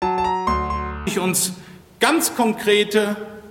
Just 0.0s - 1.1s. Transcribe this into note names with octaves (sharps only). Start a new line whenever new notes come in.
F#3 A5
A5
A#5
D2 C6
C6